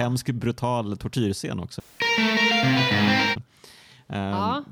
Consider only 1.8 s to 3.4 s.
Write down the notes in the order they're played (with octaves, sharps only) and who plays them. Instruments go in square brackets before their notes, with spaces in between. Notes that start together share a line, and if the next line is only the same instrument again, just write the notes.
[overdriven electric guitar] A#4
A3
A#4
F5
C3
B4
G#2
C4
A#4